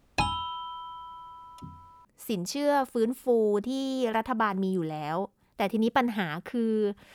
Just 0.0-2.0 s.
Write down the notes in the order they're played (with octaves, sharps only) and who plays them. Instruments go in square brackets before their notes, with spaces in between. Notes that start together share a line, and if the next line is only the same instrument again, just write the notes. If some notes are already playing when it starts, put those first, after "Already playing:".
[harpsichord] G#5 [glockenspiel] B5 E6 G7